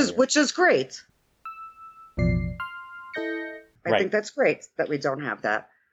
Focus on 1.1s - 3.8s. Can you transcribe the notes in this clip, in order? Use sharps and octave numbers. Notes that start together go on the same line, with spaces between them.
E6
A1 E2 B2 F3 D5 C7
C6 F6
E4 A4 D#5 G6 A#6 C#7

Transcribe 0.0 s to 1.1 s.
is, which is great.